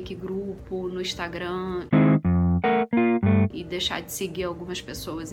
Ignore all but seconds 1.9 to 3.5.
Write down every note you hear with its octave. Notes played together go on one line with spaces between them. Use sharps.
D#3 G#3 C4 E4
F2
A3 A#4 F#5
A#3 F4
G2 A3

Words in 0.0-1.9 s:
que grupo no Instagram